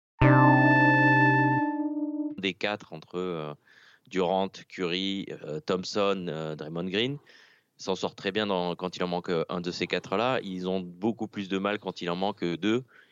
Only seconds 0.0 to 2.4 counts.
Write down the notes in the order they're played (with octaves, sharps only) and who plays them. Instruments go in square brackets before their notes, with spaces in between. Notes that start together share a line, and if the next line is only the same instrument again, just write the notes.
[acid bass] C3 [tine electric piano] D4 D#4 [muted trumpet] A5